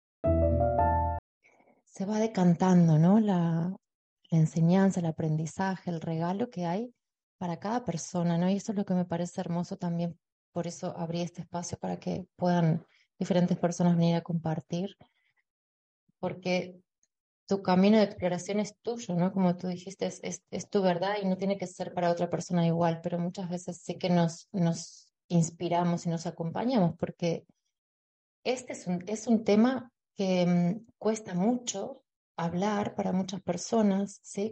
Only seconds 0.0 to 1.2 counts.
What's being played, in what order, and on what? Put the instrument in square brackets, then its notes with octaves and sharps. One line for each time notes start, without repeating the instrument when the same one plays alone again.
[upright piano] E2 E5
D5
B2
D5 F5
E2 F5 A5